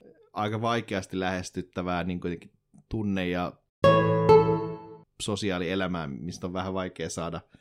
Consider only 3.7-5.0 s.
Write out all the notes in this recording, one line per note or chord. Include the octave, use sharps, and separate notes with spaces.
A2 E3 C#5
A4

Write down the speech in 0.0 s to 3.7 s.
aika vaikeasti lähestyttävää niin tunne- ja